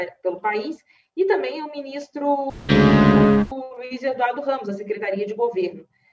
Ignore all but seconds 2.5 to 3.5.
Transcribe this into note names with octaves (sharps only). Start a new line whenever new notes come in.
D2 G#2 C#3 G#3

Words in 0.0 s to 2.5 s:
pelo país, e também o ministro